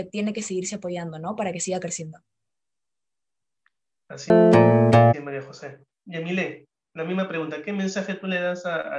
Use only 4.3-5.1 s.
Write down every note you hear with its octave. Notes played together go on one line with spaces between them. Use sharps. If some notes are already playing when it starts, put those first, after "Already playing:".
Already playing: F3 A3
A#2
A#2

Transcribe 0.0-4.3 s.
tiene que seguirse apoyando, ¿no? Para que siga creciendo. Así